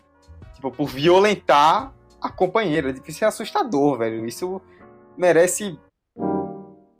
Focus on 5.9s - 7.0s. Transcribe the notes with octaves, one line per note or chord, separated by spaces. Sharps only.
F#2 D#3 G3 A#3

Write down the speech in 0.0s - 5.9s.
Tipo, por violentar a companheira. Isso é assustador, velho. Isso merece